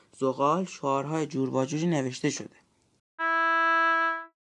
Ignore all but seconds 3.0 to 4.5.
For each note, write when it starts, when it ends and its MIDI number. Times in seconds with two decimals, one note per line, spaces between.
3.20 4.21 64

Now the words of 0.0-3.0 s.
زغال شعارهای جور و جوری نوشته شده.